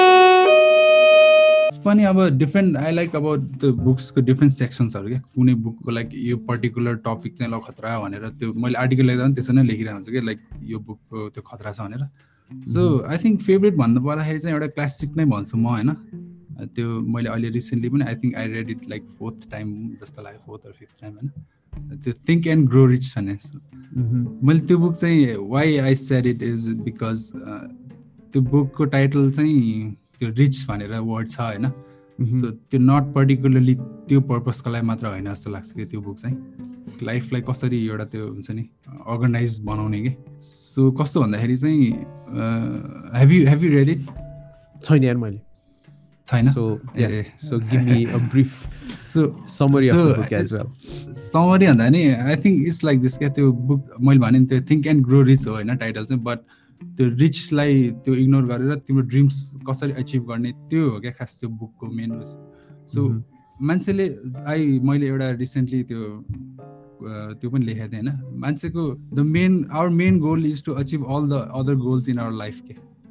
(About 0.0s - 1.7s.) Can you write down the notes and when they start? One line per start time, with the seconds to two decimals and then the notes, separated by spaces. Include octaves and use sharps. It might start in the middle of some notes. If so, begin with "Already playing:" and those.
Already playing: F#4
0.48 D#5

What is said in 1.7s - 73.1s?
पनि अब different I like अब त्यो बुक्सको different सेक्सन्सहरू क्या कुनै बुकको लाइक यो पर्टिकुलर टपिक चाहिँ ल खतरा भनेर त्यो मैले आर्टिकल लेख्दा पनि त्यसरी नै लेखिरहेको हुन्छु कि लाइक यो बुकको त्यो खतरा छ भनेर सो आई थिङ्क फेभरेट भन्नु पर्दाखेरि चाहिँ एउटा क्लासिक नै भन्छु म होइन त्यो मैले अहिले रिसेन्टली पनि I think I read it like fourth time जस्तो लाग्यो फोर्थ अर फिफ्थ टाइम होइन? त्यो थिङ्क एन्ड ग्रो रिच भन्ने मैले त्यो बुक चाहिँ why I said it is because त्यो बुकको टाइटल चाहिँ त्यो रिच भनेर वर्ड छ होइन? सो त्यो नट पर्टिकुलरली त्यो पर्पजको लागि मात्र होइन जस्तो लाग्छ कि त्यो बुक चाहिँ। लाइफलाई कसरी एउटा त्यो हुन्छ नि अर्गनाइज बनाउने कि? सो कस्तो भन्दाखेरि चाहिँ have have you read it छैन यार मैले। छैन so so give me a brief so summary of the book as well summary भन्दा नि I think it's like this क्या त्यो बुक मैले भने नि त्यो थिङ्क एन्ड ग्रो रिच हो होइन टाइटल चाहिँ बट त्यो रिचलाई त्यो इग्नोर गरेर तिम्रो ड्रिम्स कसरी एचिभ गर्ने त्यो हो क्या खास त्यो बुकको मेन सो मान्छेले आई मैले एउटा रिसेन्टली त्यो त्यो पनि लेखेको थिएँ होइन मान्छेको the main our main goal is to achieve all the other goals in our life के